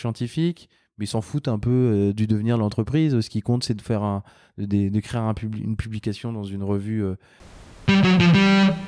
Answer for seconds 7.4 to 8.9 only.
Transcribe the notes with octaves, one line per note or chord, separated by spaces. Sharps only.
G3
F#3
F3
G3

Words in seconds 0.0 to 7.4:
scientifiques, mais ils s'en foutent un peu euh, du devenir de l'entreprise. Ce qui compte, c'est de faire un, de, de créer un publi- une publication dans une revue euh,